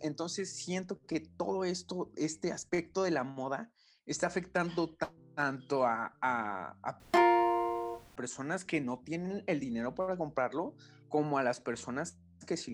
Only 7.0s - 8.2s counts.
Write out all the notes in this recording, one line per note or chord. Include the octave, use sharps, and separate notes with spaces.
F4 A4 A#4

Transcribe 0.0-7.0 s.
Entonces siento que todo esto, este aspecto de la moda, está afectando tanto a, a,